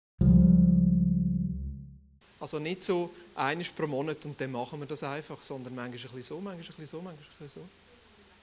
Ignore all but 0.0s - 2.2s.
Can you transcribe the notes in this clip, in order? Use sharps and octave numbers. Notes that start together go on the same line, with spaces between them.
C#2 F3 G3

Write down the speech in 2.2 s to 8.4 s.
Also nicht so eines pro Monat und dann machen wir das einfach, sondern manchmal ein bisschen so, manchmal ein bisschen so, manchmal ein bisschen so.